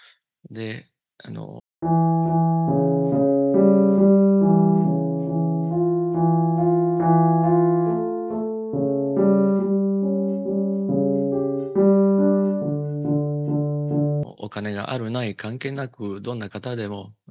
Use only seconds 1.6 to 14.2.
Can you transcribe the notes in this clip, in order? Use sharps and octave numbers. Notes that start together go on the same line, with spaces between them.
E3
E3
C#3
C#3
G3
G3
E3
C#3
E3
F4
E3
F4
E3
F4
A3
A3
C#3
G3
G3
C#4
G3
C#3
G4
G3
D4
D3
D3
D3
D3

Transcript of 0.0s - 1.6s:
で、あの、